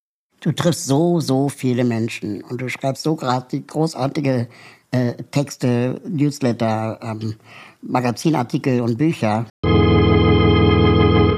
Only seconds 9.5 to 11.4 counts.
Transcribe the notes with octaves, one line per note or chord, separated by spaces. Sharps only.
E2 G#2 D3 E3 G#4 C6